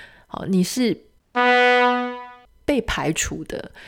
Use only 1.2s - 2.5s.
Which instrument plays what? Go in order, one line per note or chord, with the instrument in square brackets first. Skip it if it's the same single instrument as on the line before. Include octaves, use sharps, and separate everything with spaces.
[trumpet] B3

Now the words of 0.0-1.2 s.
好，你是。